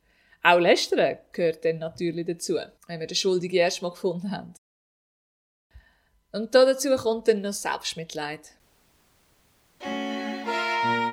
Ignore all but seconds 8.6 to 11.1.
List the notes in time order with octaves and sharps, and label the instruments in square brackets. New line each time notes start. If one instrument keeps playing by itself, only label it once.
[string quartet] A3 C#4 F#4
[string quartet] F4 E5 [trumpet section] A#4
[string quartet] A#2 A#6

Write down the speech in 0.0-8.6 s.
Auch Lästern gehört dann natürlich dazu, wenn wir den Schuldigen erst mal gefunden haben. Und dazu kommt dann noch Selbstmitleid.